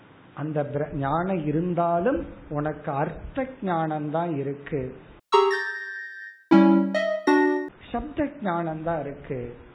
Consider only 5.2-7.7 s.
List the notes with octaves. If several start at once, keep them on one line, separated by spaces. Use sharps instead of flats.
G4 G#4 A#5 C#6 E6
G6 A6 A#6
G3 C#4 E4
D#5 E5
D4 F#4 A#6